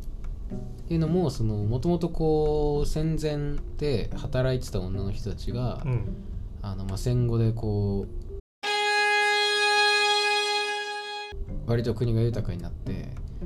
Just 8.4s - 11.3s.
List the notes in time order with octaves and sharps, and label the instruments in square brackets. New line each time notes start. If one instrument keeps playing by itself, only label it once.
[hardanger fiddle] G#4 G#5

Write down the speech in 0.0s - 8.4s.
っていうのもそのもともとこう戦前で働いてた女の人たちが、うん。あのまあ戦後でこ